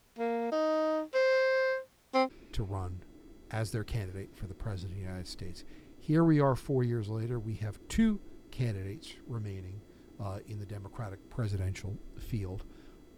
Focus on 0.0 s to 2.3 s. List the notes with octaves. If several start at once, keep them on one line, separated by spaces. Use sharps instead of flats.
A#3
D#4
C5
C4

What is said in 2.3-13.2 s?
to run as their candidate for the President of the United States. Here we are four years later. We have two candidates remaining uh, in the Democratic presidential field.